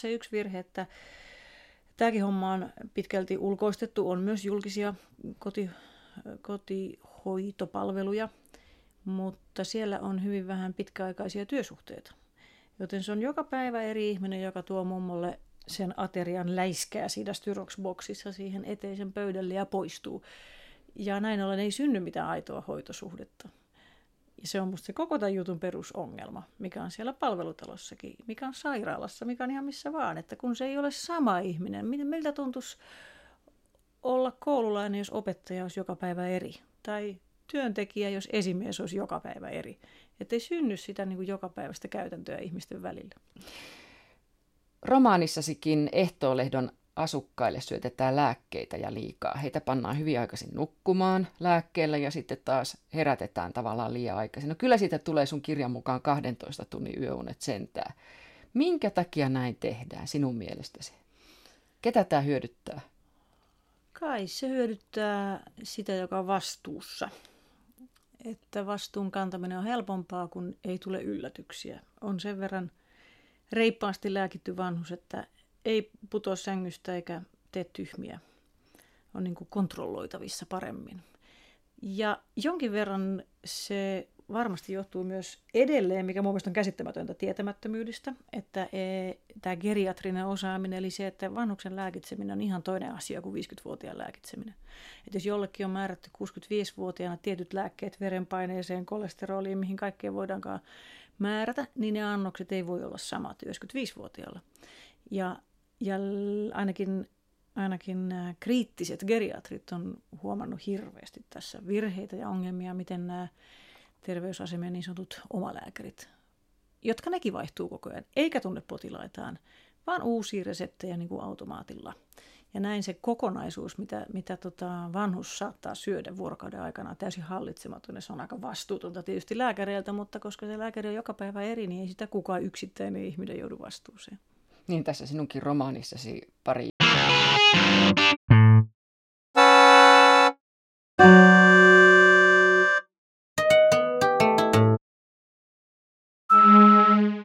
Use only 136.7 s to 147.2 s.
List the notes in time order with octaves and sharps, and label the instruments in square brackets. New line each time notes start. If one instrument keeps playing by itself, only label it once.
[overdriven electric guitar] E3 A#3
C#2
C#3 B4
G#4
G2 F3
D4 G4
[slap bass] A2
[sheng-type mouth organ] C#4 B4 F#5 A5 E6
[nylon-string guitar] F#3 F#4 [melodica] C5 D5
[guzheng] D#5
F#5
B3
G4
A3
E4
A2
[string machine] G#3 [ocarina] E6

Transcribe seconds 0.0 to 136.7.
se yksi virhe, että tämäkin homma on pitkälti ulkoistettu, on myös julkisia koti, kotihoitopalveluja, mutta siellä on hyvin vähän pitkäaikaisia työsuhteita. Joten se on joka päivä eri ihminen, joka tuo mummolle sen aterian läiskää siinä Styrox-boksissa siihen eteisen pöydälle ja poistuu. Ja näin ollen ei synny mitään aitoa hoitosuhdetta. Ja se on musta se koko tämän jutun perusongelma, mikä on siellä palvelutalossakin, mikä on sairaalassa, mikä on ihan missä vaan. Että kun se ei ole sama ihminen, miltä tuntuisi olla koululainen, jos opettaja olisi joka päivä eri? Tai työntekijä, jos esimies olisi joka päivä eri. Että ei synny sitä niin kuin joka päivästä käytäntöä ihmisten välillä. Romaanissasikin ehtoolehdon asukkaille syötetään lääkkeitä ja liikaa. Heitä pannaan hyvin aikaisin nukkumaan lääkkeellä ja sitten taas herätetään tavallaan liian aikaisin. No kyllä siitä tulee sun kirjan mukaan 12 tunnin yöunet sentää. Minkä takia näin tehdään sinun mielestäsi? Ketä tämä hyödyttää? Kai se hyödyttää sitä, joka on vastuussa että vastuun kantaminen on helpompaa, kun ei tule yllätyksiä. On sen verran reippaasti lääkitty vanhus, että ei putoa sängystä eikä tee tyhmiä. On niin kuin kontrolloitavissa paremmin. Ja jonkin verran se varmasti johtuu myös edelleen, mikä mun on käsittämätöntä tietämättömyydestä, että e, tämä geriatrinen osaaminen, eli se, että vanhuksen lääkitseminen on ihan toinen asia kuin 50-vuotiaan lääkitseminen. Että jos jollekin on määrätty 65-vuotiaana tietyt lääkkeet verenpaineeseen, kolesteroliin, mihin kaikkeen voidaankaan määrätä, niin ne annokset ei voi olla samat 95-vuotiaalla. Ja, ja ainakin ainakin nämä kriittiset geriatrit on huomannut hirveästi tässä virheitä ja ongelmia, miten nämä terveysasemien niin sanotut omalääkärit, jotka nekin vaihtuu koko ajan, eikä tunne potilaitaan, vaan uusia reseptejä niin kuin automaatilla. Ja näin se kokonaisuus, mitä, mitä tota vanhus saattaa syödä vuorokauden aikana, täysin hallitsematon. se on aika vastuutonta tietysti lääkäreiltä, mutta koska se lääkäri on joka päivä eri, niin ei sitä kukaan yksittäinen ihminen joudu vastuuseen. Niin tässä sinunkin romaanissasi pari